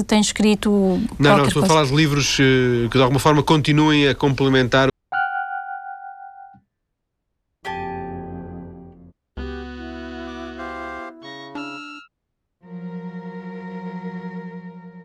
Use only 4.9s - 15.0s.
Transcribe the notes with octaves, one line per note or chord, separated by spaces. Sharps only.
F#5 G5 F6 F#6
F#1 F2 G4 G#5 A5
C#2 B3 F#4 G4
E4
D6
G4 C5 F5
C#3 C#6 A#6
D4 E6 F6
F3 F#3 A#4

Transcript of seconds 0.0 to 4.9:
tem escrito. Não, não, estou coisa. a falar de livros uh, que de alguma forma continuem a complementar